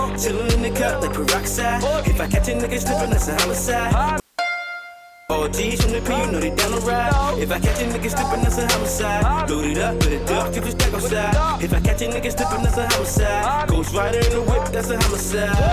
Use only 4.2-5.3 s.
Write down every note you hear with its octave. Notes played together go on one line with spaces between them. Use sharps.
F5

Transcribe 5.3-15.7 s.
All G's from the P, you know they down the ride. If I catch a nigga slippin', that's a homicide. Loaded up with a duck if it's dark outside. If I catch a nigga slippin', that's a homicide. Ghost rider in the whip, that's a homicide.